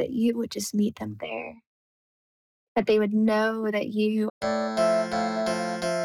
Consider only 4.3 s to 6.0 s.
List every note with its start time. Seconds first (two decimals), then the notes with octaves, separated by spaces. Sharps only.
4.42 A2 D5
4.77 F3 E5
5.11 A2 F5
5.36 E5
5.47 F3
5.58 F5
5.82 F3 E5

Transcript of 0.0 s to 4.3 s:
that you would just meet them there. That they would know that you